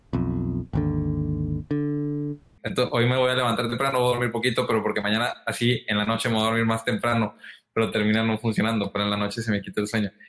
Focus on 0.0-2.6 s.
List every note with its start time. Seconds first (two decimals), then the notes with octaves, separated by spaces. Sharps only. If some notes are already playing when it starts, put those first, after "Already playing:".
0.13 B1 F2
0.73 G#1 D#2 D3
1.71 D3